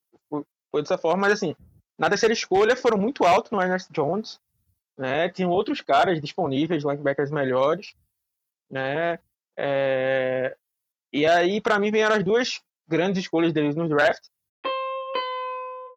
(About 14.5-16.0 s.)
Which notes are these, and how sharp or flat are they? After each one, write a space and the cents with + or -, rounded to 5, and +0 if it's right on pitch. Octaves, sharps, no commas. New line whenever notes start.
C5 +15
C5 -45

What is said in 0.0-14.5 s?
foi, foi, dessa forma, mas assim, na terceira escolha foram muito altos no Ernest Jones, né? Tinham outros caras disponíveis, linebackers melhores, né? É... E aí, para mim, vieram as duas grandes escolhas deles no draft,